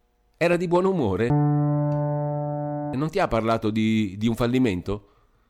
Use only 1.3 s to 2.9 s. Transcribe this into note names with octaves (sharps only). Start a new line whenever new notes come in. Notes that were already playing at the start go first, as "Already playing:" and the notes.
Already playing: D3